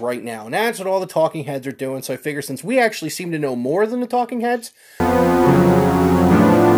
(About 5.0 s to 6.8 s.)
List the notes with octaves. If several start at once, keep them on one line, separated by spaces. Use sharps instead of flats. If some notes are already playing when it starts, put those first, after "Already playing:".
Already playing: F2 F3 B3
F2 C#3 F#3
A2 F3 B3 D4